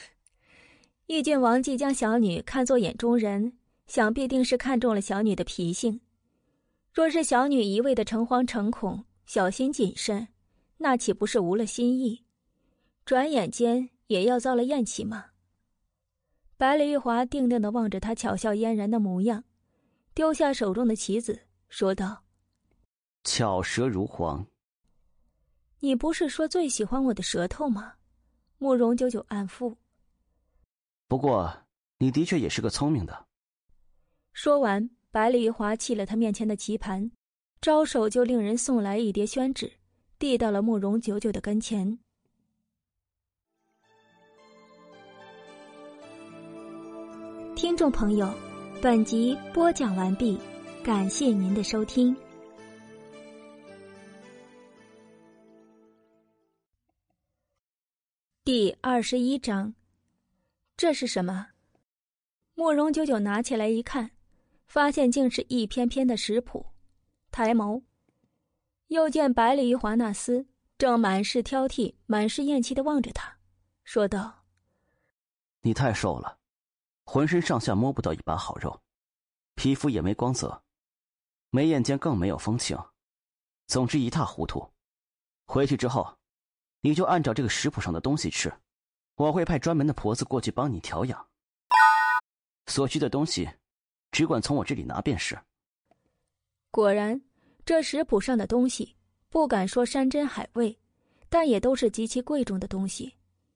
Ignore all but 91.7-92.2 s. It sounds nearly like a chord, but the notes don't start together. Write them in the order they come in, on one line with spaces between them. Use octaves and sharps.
B5 A5 A#6 F#6 D#6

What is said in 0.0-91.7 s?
：“义郡王既将小女看作眼中人，想必定是看中了小女的脾性。若是小女一味的诚惶诚恐、小心谨慎。”那岂不是无了心意？转眼间也要遭了厌弃吗？百里玉华定定的望着他巧笑嫣然的模样，丢下手中的棋子，说道：“巧舌如簧。”你不是说最喜欢我的舌头吗？慕容九九暗腹。不过你的确也是个聪明的。说完，白丽华弃了他面前的棋盘，招手就令人送来一叠宣纸。递到了慕容九九的跟前。听众朋友，本集播讲完毕，感谢您的收听。第二十一章，这是什么？慕容九九拿起来一看，发现竟是一篇篇的食谱，抬眸。又见百里华纳斯正满是挑剔、满是厌弃的望着他，说道：“你太瘦了，浑身上下摸不到一把好肉，皮肤也没光泽，眉眼间更没有风情，总之一塌糊涂。回去之后，你就按照这个食谱上的东西吃，我会派专门的婆子过去帮你调养。